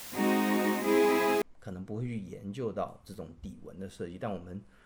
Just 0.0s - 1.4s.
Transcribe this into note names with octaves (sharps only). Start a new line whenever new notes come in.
G#3 C4 D#4 F#4
G#3 C4 E4 G#4